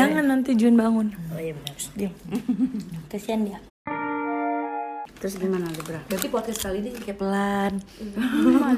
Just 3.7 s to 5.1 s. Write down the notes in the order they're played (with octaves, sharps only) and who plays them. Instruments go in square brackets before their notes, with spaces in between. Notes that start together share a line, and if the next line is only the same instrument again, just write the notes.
[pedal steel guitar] D4 A#4
[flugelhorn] F5
G#5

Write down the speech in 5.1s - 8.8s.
Terus gimana Libra? berarti podcast kali ini kayak pelan Emang